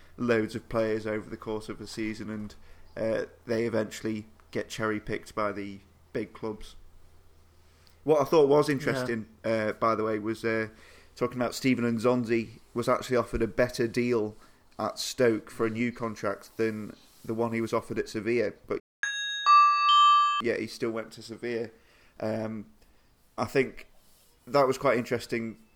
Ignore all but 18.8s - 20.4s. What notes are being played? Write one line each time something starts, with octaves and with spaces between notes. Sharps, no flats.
G#6
D6
G7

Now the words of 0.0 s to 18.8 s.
loads of players over the course of a season, and uh, they eventually get cherry picked by the big clubs. What I thought was interesting, yeah. uh, by the way, was uh, talking about Steven N'Zonzi was actually offered a better deal at Stoke for a new contract than the one he was offered at Sevilla, but